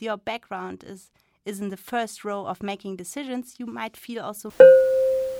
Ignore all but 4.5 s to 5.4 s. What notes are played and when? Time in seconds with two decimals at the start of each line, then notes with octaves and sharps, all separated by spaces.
4.60 C5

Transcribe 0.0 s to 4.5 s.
your background is is in the first row of making decisions, you might feel also